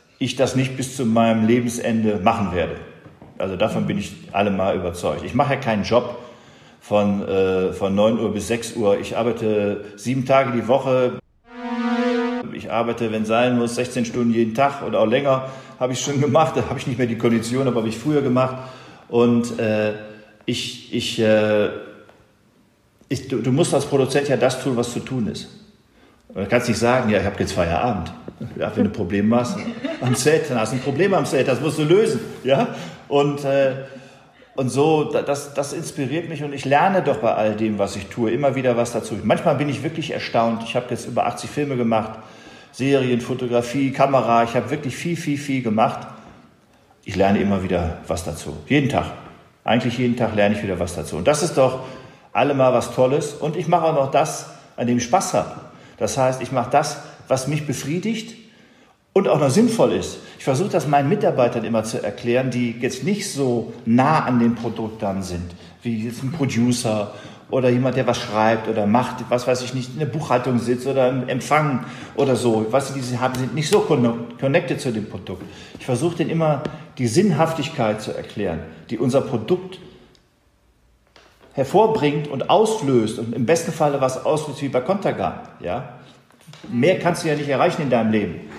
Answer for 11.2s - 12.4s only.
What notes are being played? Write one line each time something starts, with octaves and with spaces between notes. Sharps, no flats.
A#3 B3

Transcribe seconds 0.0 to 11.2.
ich das nicht bis zu meinem Lebensende machen werde. Also davon bin ich allemal überzeugt. Ich mache ja keinen Job von, äh, von 9 Uhr bis 6 Uhr. Ich arbeite sieben Tage die Woche.